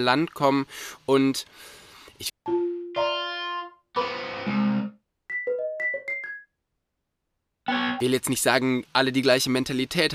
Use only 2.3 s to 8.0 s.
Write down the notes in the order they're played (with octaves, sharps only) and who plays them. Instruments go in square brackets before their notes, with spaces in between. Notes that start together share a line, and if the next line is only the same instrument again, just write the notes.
[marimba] F4 A5
[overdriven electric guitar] F4 [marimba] D5 E5 A#5
[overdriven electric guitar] F3 B3 [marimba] B4 B5 D6
[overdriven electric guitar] C2 [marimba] G#3
[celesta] B6
B4
D#5
B6
C#5
C7
G#6
[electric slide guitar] B3 C#5 [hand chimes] G5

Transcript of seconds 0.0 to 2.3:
Land kommen und ich